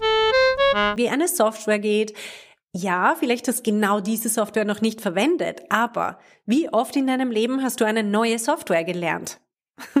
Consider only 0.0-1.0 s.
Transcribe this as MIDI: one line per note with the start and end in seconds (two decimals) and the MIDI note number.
0.02 0.31 69
0.32 0.51 72
0.59 0.70 73
0.74 0.90 56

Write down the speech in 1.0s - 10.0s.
wie eine Software geht. Ja, vielleicht hast genau diese Software noch nicht verwendet, aber wie oft in deinem Leben hast du eine neue Software gelernt?